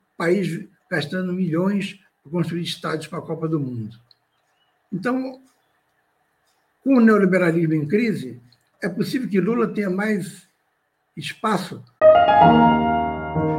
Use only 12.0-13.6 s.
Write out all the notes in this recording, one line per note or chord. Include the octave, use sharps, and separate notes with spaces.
D#5
F5
G#5
D#2 D#3 F5 A#5
D#3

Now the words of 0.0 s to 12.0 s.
país gastando milhões para construir estádios para a Copa do Mundo. Então, com o neoliberalismo em crise, é possível que Lula tenha mais espaço